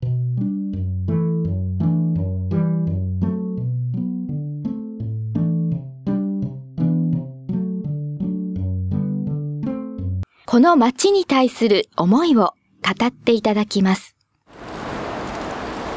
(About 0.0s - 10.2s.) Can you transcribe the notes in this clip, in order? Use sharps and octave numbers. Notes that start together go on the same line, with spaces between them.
B2
G3 D4
F#2
E3 A3
F#2
E3 A3 D4
F#2
E3 G3
F#2
F#3 A3 C4
B2
F#3 B3
D3
A3 C4
A2
E3 A3 D4
C3
G3 D4
C3
E3 B3 D4
C3
F#3 A3
D3
F#3 A3 D4
F#2
D3 G3 B3
D3
A3 C4
F#2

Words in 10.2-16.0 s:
この町に対する思いを語っていただきます。